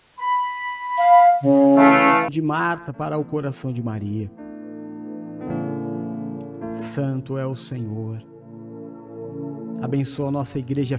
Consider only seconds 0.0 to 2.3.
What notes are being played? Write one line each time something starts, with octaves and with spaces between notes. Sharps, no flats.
B5
F5
C#3
E3 A3 F5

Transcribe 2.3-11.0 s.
de Marta para o coração de Maria. Santo é o Senhor. Abençoa a nossa igreja